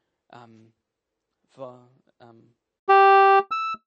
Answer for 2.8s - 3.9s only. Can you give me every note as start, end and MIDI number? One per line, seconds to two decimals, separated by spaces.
2.89 3.39 67
3.51 3.74 88